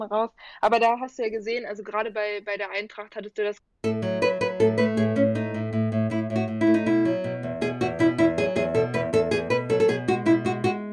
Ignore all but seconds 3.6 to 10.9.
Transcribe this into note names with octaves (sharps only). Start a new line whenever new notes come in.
A2 A4
F#3
F#3 B4
F#3 B4
A2 A4
A3 B4
A2 G#4
A2 C#4
A3 D#4
A2
A2
A2
A2 E4
A2
F#4
A2
E4
A3
D#4
B2 E4
F#3
B2
E2
B2 G#4
E2 F#4
B2 E4
E2 E4
F#3 G#4
E2 G#4
B2 A4
E2 B4
E2 A4
E2 G#4
B2 B4
F#3 A4
A4
B2 G#4
G#3 F#4
B2 E4
G#3 F#4
G#3 F#4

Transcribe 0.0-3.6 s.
mal raus, aber da hast du ja gesehen, also gerade bei, bei der Eintracht hattest du das